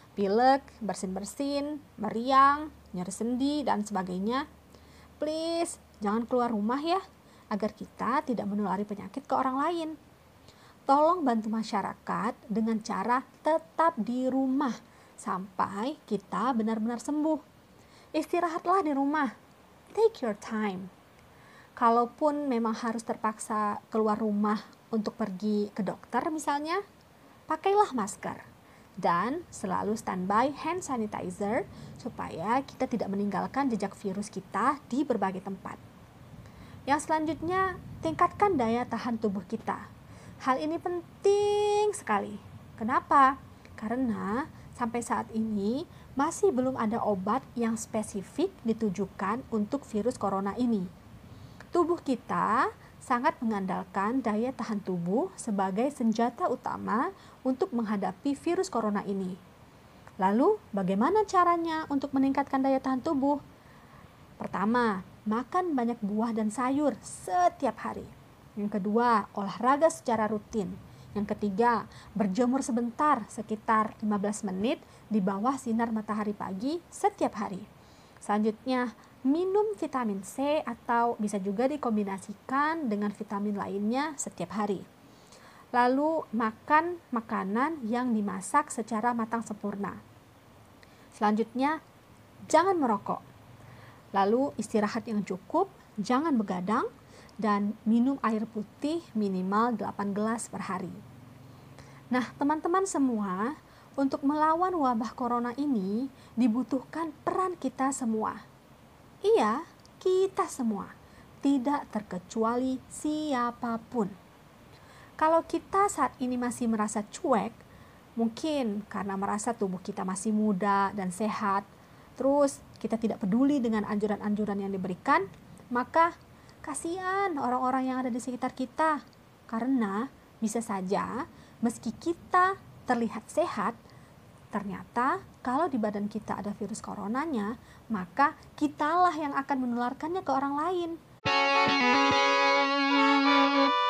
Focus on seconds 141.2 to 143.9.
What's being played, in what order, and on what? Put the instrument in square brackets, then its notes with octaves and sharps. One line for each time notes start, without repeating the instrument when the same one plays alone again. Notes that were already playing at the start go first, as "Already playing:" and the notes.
[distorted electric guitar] C#4 [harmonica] F#4 A4
[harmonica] F#4 A4
[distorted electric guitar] C#4
[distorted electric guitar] B3 [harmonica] G#4 B4
[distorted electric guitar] C#4
C#4
[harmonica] B4
A4 C#5
B4 D5
B4 D5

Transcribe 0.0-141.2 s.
pilek, bersin-bersin, meriang, nyeri sendi, dan sebagainya, please jangan keluar rumah ya agar kita tidak menulari penyakit ke orang lain. Tolong bantu masyarakat dengan cara tetap di rumah sampai kita benar-benar sembuh. Istirahatlah di rumah. Take your time. Kalaupun memang harus terpaksa keluar rumah untuk pergi ke dokter misalnya, pakailah masker dan selalu standby hand sanitizer supaya kita tidak meninggalkan jejak virus kita di berbagai tempat. Yang selanjutnya, tingkatkan daya tahan tubuh kita. Hal ini penting sekali. Kenapa? Karena sampai saat ini masih belum ada obat yang spesifik ditujukan untuk virus corona ini. Tubuh kita sangat mengandalkan daya tahan tubuh sebagai senjata utama untuk menghadapi virus corona ini. Lalu, bagaimana caranya untuk meningkatkan daya tahan tubuh? Pertama, makan banyak buah dan sayur setiap hari. Yang kedua, olahraga secara rutin. Yang ketiga, berjemur sebentar sekitar 15 menit di bawah sinar matahari pagi setiap hari. Selanjutnya, minum vitamin C atau bisa juga dikombinasikan dengan vitamin lainnya setiap hari. Lalu, makan makanan yang dimasak secara matang sempurna. Selanjutnya, jangan merokok Lalu istirahat yang cukup, jangan begadang, dan minum air putih minimal 8 gelas per hari. Nah, teman-teman semua, untuk melawan wabah corona ini dibutuhkan peran kita semua. Iya, kita semua, tidak terkecuali siapa pun. Kalau kita saat ini masih merasa cuek, mungkin karena merasa tubuh kita masih muda dan sehat, terus kita tidak peduli dengan anjuran-anjuran yang diberikan, maka kasihan orang-orang yang ada di sekitar kita. Karena bisa saja meski kita terlihat sehat, Ternyata kalau di badan kita ada virus coronanya, maka kitalah yang akan menularkannya ke orang lain.